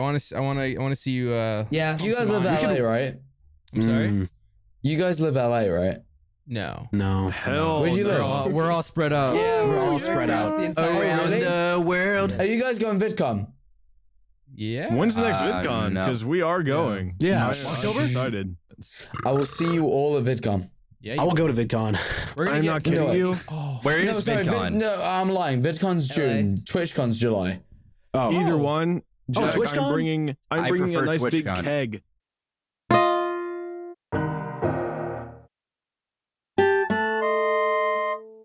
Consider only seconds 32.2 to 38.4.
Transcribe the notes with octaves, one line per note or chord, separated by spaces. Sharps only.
F4 D#5
C2 D#3 F#6
D#2 A#2 C4 E4 D#5
G4 A5
A3 A5 F#6
D#5 C6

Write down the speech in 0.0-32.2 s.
I want to. I want to. I want to see you. Uh, Yeah. You guys live LA, right? I'm sorry. You guys live LA, right? No. no. Hell, Where'd you no. live? We're all, we're all spread out. Yeah, We're all you're spread out. the entire Oh, really? the world. Are you guys going VidCon? Yeah. When's the next Uh, VidCon? no. Because we are going. Yeah. I- October? I'm excited. I will see you all at VidCon. Yeah. I will go to VidCon. We're gonna I'm get- not kidding No, you. Where is No, sorry, VidCon? Vid- no, I'm lying. VidCon's June. TwitchCon's July. Oh, Either one. Jack, TwitchCon? I'm bringing. I'm I bringing a prefer nice big keg